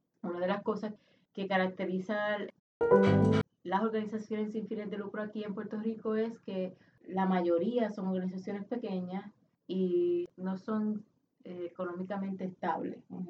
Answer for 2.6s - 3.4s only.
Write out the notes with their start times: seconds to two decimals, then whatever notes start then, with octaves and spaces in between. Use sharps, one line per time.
2.81 A#4
2.91 G3 B4
3.06 G#1
3.20 A3